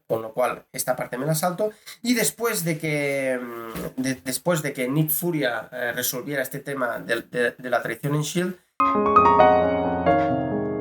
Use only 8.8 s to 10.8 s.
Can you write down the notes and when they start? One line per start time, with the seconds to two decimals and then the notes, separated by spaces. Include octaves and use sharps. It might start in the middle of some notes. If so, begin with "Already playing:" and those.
Already playing: C#4 C6 D#6
8.95 G#3
9.06 C#6
9.16 F2 D#6
9.25 A#5 C#6
9.39 F2 D#5 F#5
9.62 C#4
9.84 F2
10.06 D#3 C#5 F5
10.29 C3
10.51 G#3